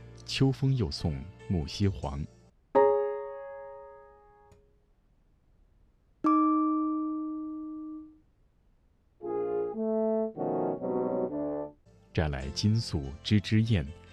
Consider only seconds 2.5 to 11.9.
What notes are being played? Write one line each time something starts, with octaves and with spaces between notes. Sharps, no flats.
G#4 C#5 A#5
D#4 D6
A#1 F4 G#4
A3
B2 D#3 F3 A3 C#4 F#4
G#2 B2 F#3 G3 C4 C#4
D2 D4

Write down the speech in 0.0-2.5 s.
秋风又送木樨黄。